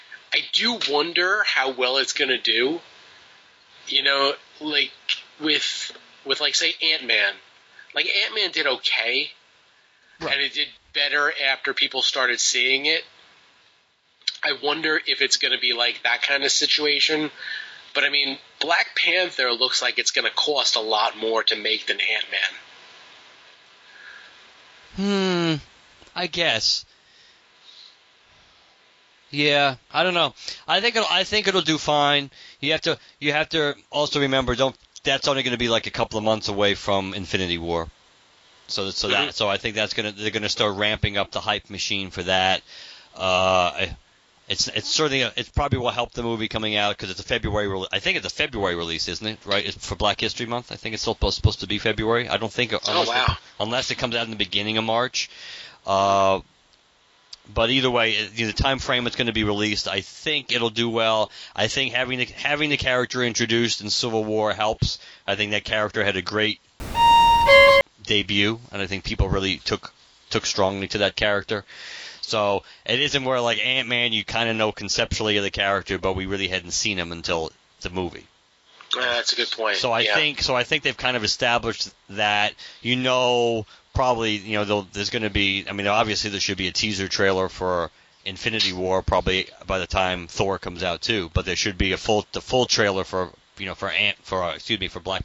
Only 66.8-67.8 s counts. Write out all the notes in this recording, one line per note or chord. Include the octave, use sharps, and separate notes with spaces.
A#5
C#5 C6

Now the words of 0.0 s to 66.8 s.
I do wonder how well it's gonna do. You know, like with with like say Ant Man, like Ant Man did okay, Right. and it did better after people started seeing it. I wonder if it's going to be like that kind of situation. But I mean, Black Panther looks like it's going to cost a lot more to make than Ant Man. Hmm. I guess. Yeah, I don't know. I think it'll, I think it'll do fine. You have to you have to also remember don't that's only going to be like a couple of months away from Infinity War. So so that so I think that's gonna they're gonna start ramping up the hype machine for that. Uh, it's it's certainly it probably will help the movie coming out because it's a February. Re- I think it's a February release, isn't it? Right? It's for Black History Month. I think it's still supposed supposed to be February. I don't think unless Oh wow! it, unless it comes out in the beginning of March. Uh, but either way, the time frame it's going to be released, I think it'll do well. I think having the, having the character introduced in Civil War helps. I think that character had a great